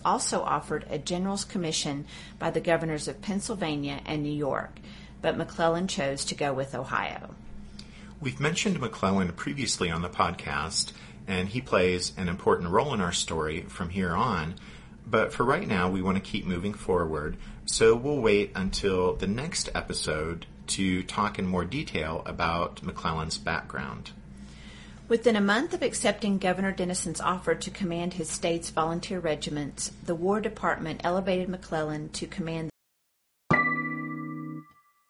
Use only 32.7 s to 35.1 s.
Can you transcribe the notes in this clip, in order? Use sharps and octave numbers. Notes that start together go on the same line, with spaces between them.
D#3 B3 C#4 D6 B6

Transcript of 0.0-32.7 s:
also offered a general's commission by the governors of Pennsylvania and New York. But McClellan chose to go with Ohio. We've mentioned McClellan previously on the podcast, and he plays an important role in our story from here on. But for right now, we want to keep moving forward, so we'll wait until the next episode to talk in more detail about McClellan's background. Within a month of accepting Governor Dennison's offer to command his state's volunteer regiments, the War Department elevated McClellan to command